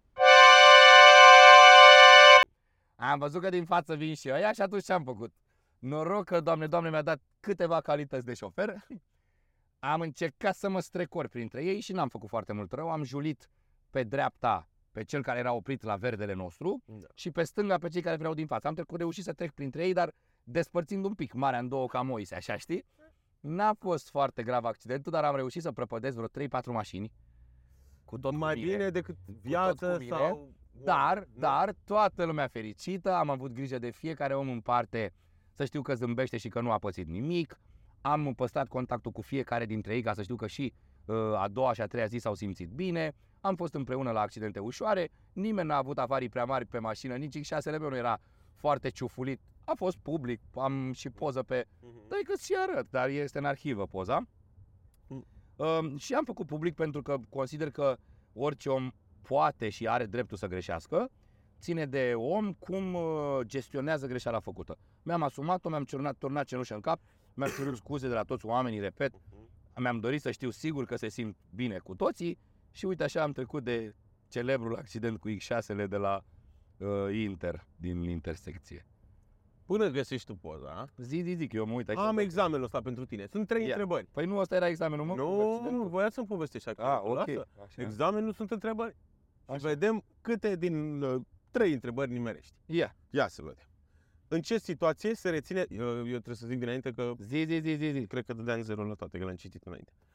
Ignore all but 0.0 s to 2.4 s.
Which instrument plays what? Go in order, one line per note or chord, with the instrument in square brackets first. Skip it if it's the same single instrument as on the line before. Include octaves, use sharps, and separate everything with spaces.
[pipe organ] C5 D5 F#5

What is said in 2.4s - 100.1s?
Am văzut că din față vin și ăia și atunci ce am făcut? Noroc că, doamne, doamne, mi-a dat câteva calități de șofer. Am încercat să mă strecor printre ei și n-am făcut foarte mult rău. Am julit pe dreapta pe cel care era oprit la verdele nostru Da. și pe stânga pe cei care vreau din față. Am trecut, reușit să trec printre ei, dar despărțind un pic marea în două ca Moise, așa știi? N-a fost foarte grav accidentul, dar am reușit să prăpădez vreo 3-4 mașini. Cu tot cu Mai mine. bine decât viață cu mine, sau... Dar, Nu? dar, toată lumea fericită, am avut grijă de fiecare om în parte, să știu că zâmbește și că nu a pățit nimic. Am păstrat contactul cu fiecare dintre ei ca să știu că și uh, a doua și a treia zi s-au simțit bine. Am fost împreună la accidente ușoare, nimeni n-a avut avarii prea mari pe mașină, nici X6-ul meu nu era foarte ciufulit. A fost public, am și poză pe... Mhm. Dai că ți arăt, dar este în arhivă poza. Mm. Um, și am făcut public pentru că consider că orice om poate și are dreptul să greșească, ține de om cum uh, gestionează greșeala făcută. Mi-am asumat-o, mi-am turnat, turnat cenușă în cap, mi-am cerut scuze de la toți oamenii, repet, mi-am dorit să știu sigur că se simt bine cu toții și uite așa am trecut de celebrul accident cu X6-le de la uh, Inter, din intersecție. Până găsești tu poza, Zi, zi, zic, eu mă uit aici. am examenul ăsta pentru tine. Sunt trei Ia. întrebări. Păi nu, ăsta era examenul, mă? cu Nu, accidentul. nu, voia să-mi povestești Ah, accidentul. ok. Lasă. Așa. Examenul sunt întrebări. Și Așa. vedem câte din uh, trei întrebări nimerești. Ia, Ia să vedem. În ce situație se reține... Eu, eu trebuie să zic dinainte că zi, zi, zi, zi, zi. cred că dădeam zero la toate, că le-am citit înainte.